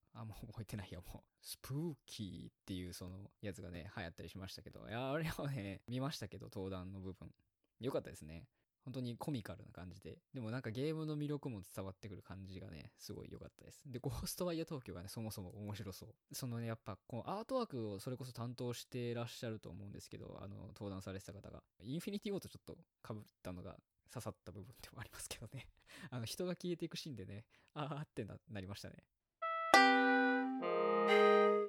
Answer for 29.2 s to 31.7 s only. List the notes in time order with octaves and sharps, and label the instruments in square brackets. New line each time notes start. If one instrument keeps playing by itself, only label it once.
[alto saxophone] E5
[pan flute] C4 [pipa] G4 [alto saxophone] B4
[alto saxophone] F3 [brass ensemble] G#3 A#4 D#5
[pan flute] G#4 [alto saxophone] G5